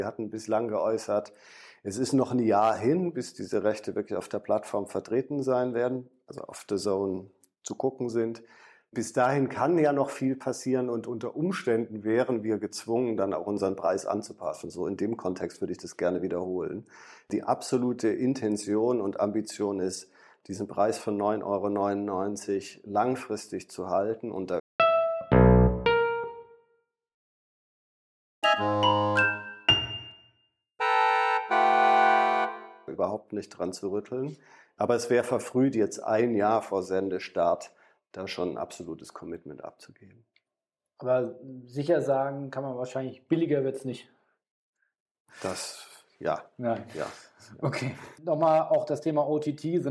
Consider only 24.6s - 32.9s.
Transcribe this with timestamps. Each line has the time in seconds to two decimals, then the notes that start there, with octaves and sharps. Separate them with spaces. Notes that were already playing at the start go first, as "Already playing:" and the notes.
24.80 E5
25.32 B1
25.86 A#4
28.44 D#5 E5 G#5 F7
28.59 G#2 G#3
28.83 A#5 B5
29.16 F6 G6 E7
29.69 F7
30.80 A4 B4 G5 A5 A#5
31.50 A3 F4 G4 B4 F#5 G5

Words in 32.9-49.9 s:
überhaupt nicht dran zu rütteln. Aber es wäre verfrüht, jetzt ein Jahr vor Sendestart da schon ein absolutes Commitment abzugeben. Aber sicher sagen kann man wahrscheinlich, billiger wird es nicht. Das, ja. Nein. Ja. Okay. Nochmal auch das Thema OTT, the